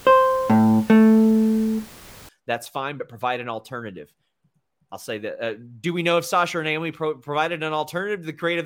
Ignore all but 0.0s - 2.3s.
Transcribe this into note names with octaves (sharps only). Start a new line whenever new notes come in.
C5
A2
A3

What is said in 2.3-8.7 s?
that's fine, but provide an alternative." I'll say that. Uh, do we know if Sasha or Naomi pro- provided an alternative to the creative